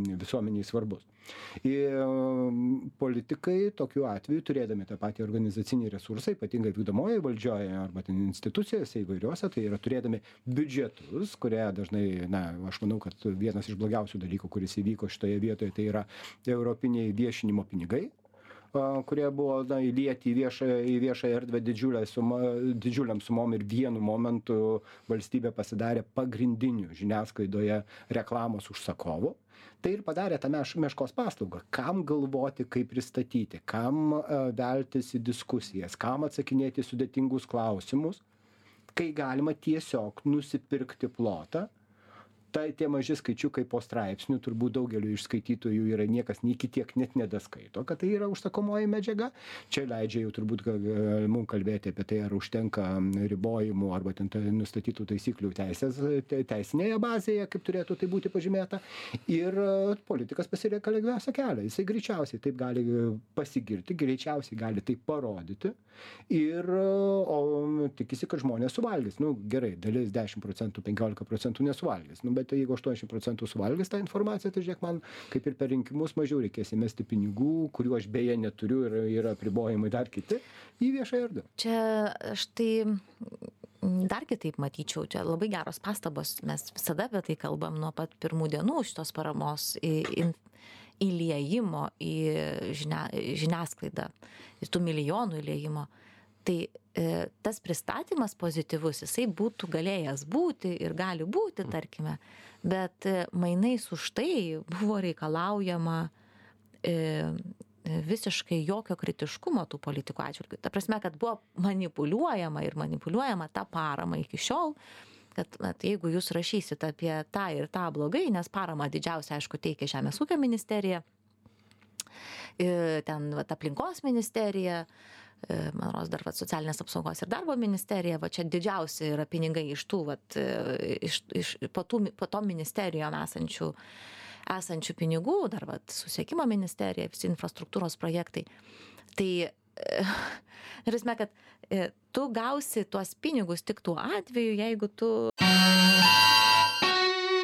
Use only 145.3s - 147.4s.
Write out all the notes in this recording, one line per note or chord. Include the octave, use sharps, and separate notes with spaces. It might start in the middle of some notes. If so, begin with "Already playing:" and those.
F#3 F6 G6
A5 B5
F#4